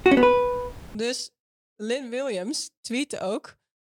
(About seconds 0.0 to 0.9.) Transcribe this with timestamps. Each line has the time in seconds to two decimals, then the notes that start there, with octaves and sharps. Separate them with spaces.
0.06 F#4
0.11 C#4
0.17 B3
0.23 B4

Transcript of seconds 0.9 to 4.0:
Dus Lynn Williams tweet ook.